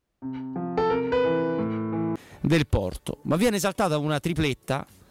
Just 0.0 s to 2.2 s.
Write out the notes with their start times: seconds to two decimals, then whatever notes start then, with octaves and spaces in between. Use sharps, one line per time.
0.22 C3
0.56 F3
0.77 A4
0.90 C3 A#4
1.12 B4
1.25 E3
1.58 A2
1.93 E3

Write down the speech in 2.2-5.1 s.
del Porto. Ma viene esaltata una tripletta